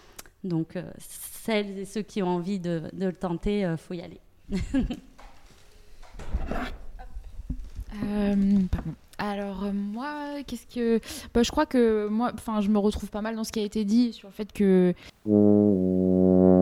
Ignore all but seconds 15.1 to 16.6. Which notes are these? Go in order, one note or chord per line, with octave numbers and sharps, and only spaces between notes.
G#2
F#2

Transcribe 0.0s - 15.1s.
Donc, euh, celles et ceux qui ont envie de, le tenter, il euh, faut y aller. Alors euh, moi, qu'est-ce que, bah, je crois que moi, enfin, je me retrouve pas mal dans ce qui a été dit sur le fait que